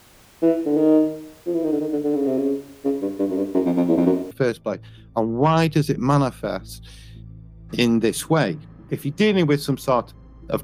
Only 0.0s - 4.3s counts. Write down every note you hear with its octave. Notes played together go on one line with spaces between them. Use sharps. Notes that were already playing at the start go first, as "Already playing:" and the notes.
E3
D3
D#3
F3
E3
D#3
D3
D#3
D3
D3
C#3
C3
C#3
C#3
G2
G2
F#2
G2
F#2
F2
F2
E2
F2
F#2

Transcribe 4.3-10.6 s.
first place, and why does it manifest in this way? If you're dealing with some sort of